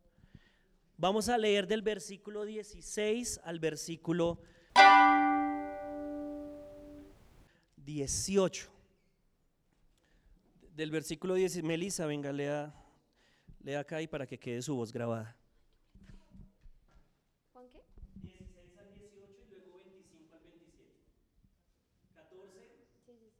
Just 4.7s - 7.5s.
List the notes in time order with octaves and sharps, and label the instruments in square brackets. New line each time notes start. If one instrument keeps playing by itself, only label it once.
[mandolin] D4 G4 B5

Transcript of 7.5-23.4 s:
18. Del versículo 16, Melissa, venga, lea Lea acá y para que quede su voz grabada. ¿Juan qué? 16 al 18 y luego 25 al 27. 14 del